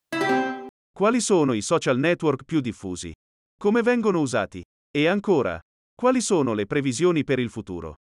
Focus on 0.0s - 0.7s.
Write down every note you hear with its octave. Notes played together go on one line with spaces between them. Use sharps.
E4
G4
C4